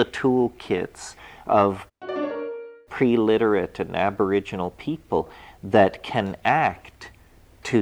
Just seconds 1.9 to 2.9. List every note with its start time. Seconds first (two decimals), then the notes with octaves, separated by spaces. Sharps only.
2.02 F#4
2.09 D5
2.16 D4
2.23 C#5
2.30 A#4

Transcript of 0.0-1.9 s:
toolkits of